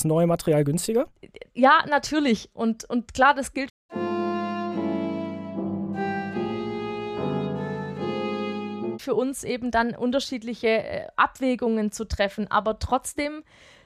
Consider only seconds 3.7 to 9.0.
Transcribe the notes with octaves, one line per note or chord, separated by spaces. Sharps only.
G#2 F3 A3 F4
G2 E3 A3 C#4 E4
G#1 G2 E3 G3
G4
A#1 A2 F3 G#4
F#2 D3 G3 B3
A4
G#2 F3 A3 C4 G#4
A#2 F3 A3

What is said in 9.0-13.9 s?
für uns eben dann unterschiedliche äh, Abwägungen zu treffen. Aber trotzdem